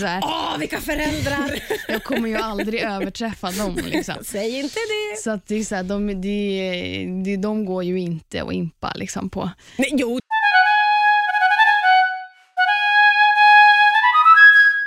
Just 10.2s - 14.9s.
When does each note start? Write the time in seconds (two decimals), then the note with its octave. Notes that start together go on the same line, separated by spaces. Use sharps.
10.31 A5
10.42 G#5
10.53 F#5
10.64 G#5
11.28 F#5
11.32 G#5
11.40 F#5
11.49 G#5
11.58 A5
11.66 G#5
11.82 F#5
12.57 F#5
12.67 G#5
13.35 G#5
13.93 A5
14.03 B5
14.13 D#6
14.25 E6
14.36 G#6
14.53 G#6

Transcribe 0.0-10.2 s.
så här, Åh, vilka föräldrar! jag kommer ju aldrig överträffa dem. Liksom. Säg inte det. Så att det är så här, de, de, de, de går ju inte att impa liksom, på. Nej, jo,